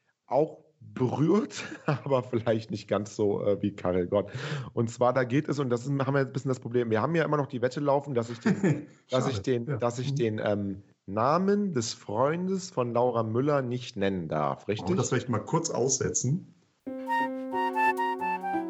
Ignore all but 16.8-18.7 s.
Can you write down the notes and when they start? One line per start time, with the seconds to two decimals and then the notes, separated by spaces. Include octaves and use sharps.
16.87 C4
17.08 A#5
17.20 C4
17.53 F#4 A#5
17.75 A5
17.86 F#4
17.98 A#5
18.20 F#3 A5
18.42 G5
18.53 E4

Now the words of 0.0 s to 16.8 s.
auch berührt, aber vielleicht nicht ganz so äh, wie Karel Gott. Und zwar da geht es, und das ist, haben wir jetzt ein bisschen das Problem, wir haben ja immer noch die Wette laufen, dass ich den, dass ich den, ja. dass ich den ähm, Namen des Freundes von Laura Müller nicht nennen darf, richtig? Und das vielleicht mal kurz aussetzen,